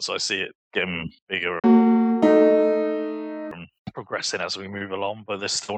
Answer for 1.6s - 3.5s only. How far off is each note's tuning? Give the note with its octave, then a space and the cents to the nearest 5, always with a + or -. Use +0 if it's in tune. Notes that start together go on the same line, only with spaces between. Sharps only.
A#3 -40 F#4 +0
A3 +0 D#4 -10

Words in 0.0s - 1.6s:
So I see it getting bigger